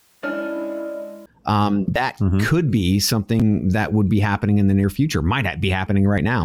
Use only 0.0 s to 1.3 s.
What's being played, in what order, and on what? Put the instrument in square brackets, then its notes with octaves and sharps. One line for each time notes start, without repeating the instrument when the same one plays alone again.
[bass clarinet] G#3 [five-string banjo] C#4 D4 [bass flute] E4 [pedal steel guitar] D5 F6